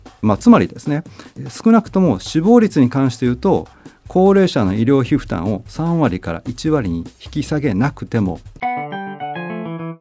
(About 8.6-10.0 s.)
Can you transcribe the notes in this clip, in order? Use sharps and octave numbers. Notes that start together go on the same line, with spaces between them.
B3 F#5
D3
G3 G5
D3
D3 F#5
F3 G#5
A3
E3
E3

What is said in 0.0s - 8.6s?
まあ、つまりですね少なくとも死亡率に関して言うと 高齢者の医療費負担を3割から1割に引き下げなくても